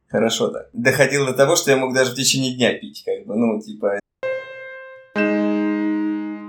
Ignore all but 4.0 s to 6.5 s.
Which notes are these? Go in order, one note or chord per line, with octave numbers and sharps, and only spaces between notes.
C5
G#3 D#4 G6 E7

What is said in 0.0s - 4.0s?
хорошо так. Доходило до того, что я мог даже в течение дня пить, как бы, ну, типа,